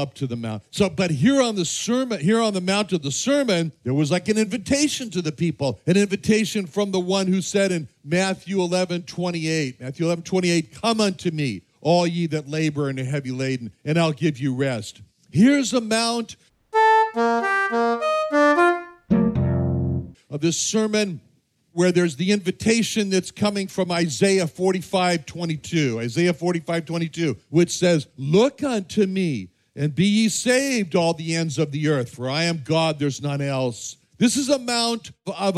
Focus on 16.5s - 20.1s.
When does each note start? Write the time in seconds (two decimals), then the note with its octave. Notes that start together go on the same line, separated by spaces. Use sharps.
16.74 A4
17.16 A#3
17.42 G4
17.72 A#3
18.01 D#5
18.32 D4
18.57 F4
19.10 C#2 F#3 A3 A#3
19.35 C2 F2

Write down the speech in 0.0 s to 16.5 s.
up to the mount. So, but here on the sermon, here on the mount of the sermon, there was like an invitation to the people, an invitation from the one who said in Matthew 11, 28, Matthew 11, 28, come unto me all ye that labor and are heavy laden, and I'll give you rest. Here's a mount